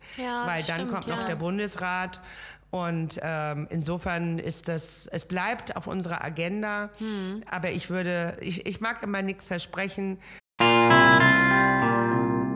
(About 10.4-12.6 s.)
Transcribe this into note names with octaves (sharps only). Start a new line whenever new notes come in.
A#2 F4
C2 E4
C2 F4
G3
A#2
C2